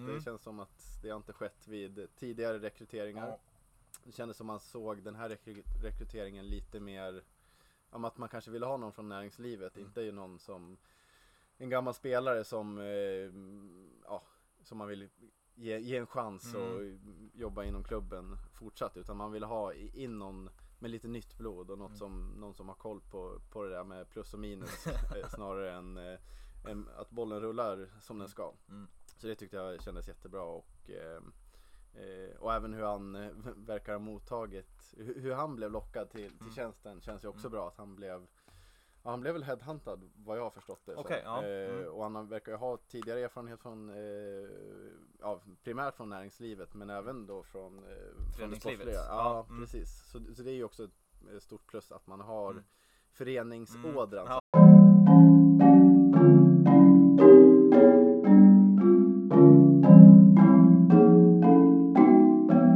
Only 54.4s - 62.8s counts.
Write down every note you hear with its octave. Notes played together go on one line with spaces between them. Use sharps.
E3 G3 A#3
E3 A3 C#4
F#3 A3 C#4 F#4
D3 F3 G#3 C4 F4
F#3 A3 C#4 E4
C4 D#4 G4 A#4 C#5
B3 E4 G#4 C#5
G3 B3 D4
G#3 C4 F4
D3 F3 G#3 C#4 F4
E3 G3 C4
F3 G#3 C4 E4
F3 A#3 D#4 G#4
A3 C#4 E4 A4
G#3 B3 D#4 F#4
F3 G#3 B3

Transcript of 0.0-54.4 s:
Mm. Det känns som att det inte skett vid tidigare rekryteringar. Ja. Det kändes som man såg den här rekry- rekryteringen lite mer om att man kanske ville ha någon från näringslivet, Mm. inte ju någon som en gammal spelare som, eh, ja, som man vill ge, ge en chans Mm. och jobba inom klubben fortsatt. Utan man vill ha in någon med lite nytt blod och något Mm. som, någon som har koll på, på det där med plus och minus eh, snarare än, eh, än att bollen rullar som den ska. Mm. Så det tyckte jag kändes jättebra och eh, eh, och även hur han eh, verkar ha mottagit, hur, han blev lockad till, till Mm. tjänsten känns ju också Mm. bra att han blev Ja, han blev väl headhuntad vad jag har förstått det. Okej, ja. eh, Mm. Och han verkar ju ha tidigare erfarenhet från, eh, ja, primärt från näringslivet men även då från, eh, från det sportsliga. Ja, mm. precis. Så, så det är ju också ett eh, stort plus att man har Mm. föreningsådran Mm.